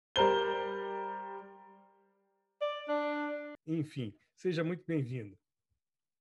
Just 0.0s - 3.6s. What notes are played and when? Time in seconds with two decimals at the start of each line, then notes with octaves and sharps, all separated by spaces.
0.16 G3 A#4 C5 G7
2.61 D5
2.88 D4